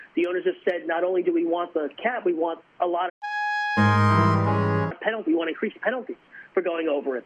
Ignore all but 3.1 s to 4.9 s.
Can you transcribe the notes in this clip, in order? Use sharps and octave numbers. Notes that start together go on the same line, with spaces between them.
G#5
G#2 D#4 A#4 C6
E3 G3 E4
G#3 C#4 G#4